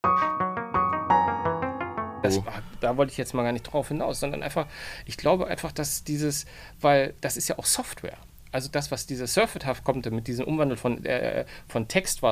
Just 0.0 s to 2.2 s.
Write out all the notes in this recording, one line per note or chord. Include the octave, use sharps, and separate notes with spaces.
F#3 C#6 D#6
D#4
F#3
A#3
F#3 C#6 D#6
D#4
F#3 G#5 A#5
A#3
E3
C4
F4
A3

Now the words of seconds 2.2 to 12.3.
das, war- da wollte ich jetzt mal gar nicht drauf hinaus, sondern einfach, ich glaube einfach, dass dieses, weil das ist ja auch Software. Also das, was dieser Surface Hub kommt, mit diesem Umwandel von, äh, von Text war